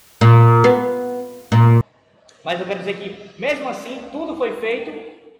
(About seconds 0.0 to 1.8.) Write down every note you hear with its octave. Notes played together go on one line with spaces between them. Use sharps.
A#2
B3
A#2